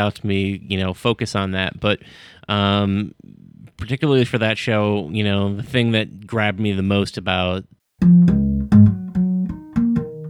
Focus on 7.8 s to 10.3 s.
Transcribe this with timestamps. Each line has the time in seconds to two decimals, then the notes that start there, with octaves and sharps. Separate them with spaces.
8.02 F3
8.28 C#2
8.72 G#2
8.86 F#3
9.15 F#3
9.49 D#4
9.76 A#3
9.96 D#3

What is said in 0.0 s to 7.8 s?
out to me, you know, focus on that. But um, particularly for that show, you know, the thing that grabbed me the most about